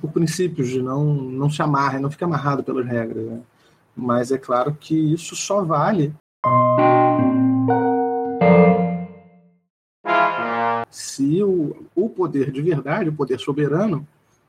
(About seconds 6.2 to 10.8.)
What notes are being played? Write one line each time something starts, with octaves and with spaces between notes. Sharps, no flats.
B2 D#5 C6
D4 F#4 G5
A#2 C4
A#4 F#5
F#2 F3 A4 A#4 D5 F5
E3 F3 G#3 E4 F4
A#2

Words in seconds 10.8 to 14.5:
se o, o poder de verdade, o poder soberano,